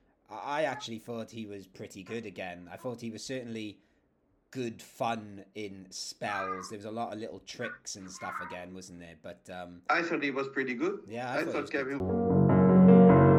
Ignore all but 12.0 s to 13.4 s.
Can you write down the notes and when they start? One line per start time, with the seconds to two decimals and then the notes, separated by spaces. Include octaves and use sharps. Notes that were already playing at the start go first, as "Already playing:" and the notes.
Already playing: F#2 F#3
12.09 A#3
12.29 F#1
12.49 F#2
12.69 F#3
12.88 A#3
13.09 F#1